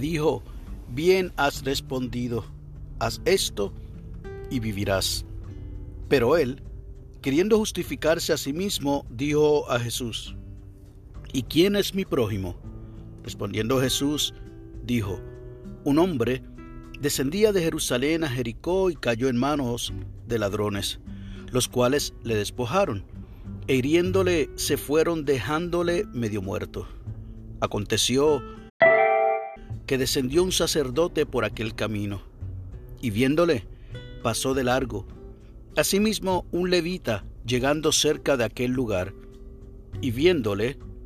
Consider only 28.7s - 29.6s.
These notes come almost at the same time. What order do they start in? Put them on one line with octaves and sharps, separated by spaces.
E5 G4 A4 F5 G5